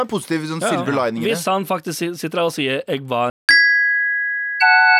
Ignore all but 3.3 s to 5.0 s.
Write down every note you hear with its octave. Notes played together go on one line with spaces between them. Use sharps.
G#6 B6
F#5 A5 F#6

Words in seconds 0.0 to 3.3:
være en positiv sånn silver lining Hvis han faktisk sitter der og sier 'jeg var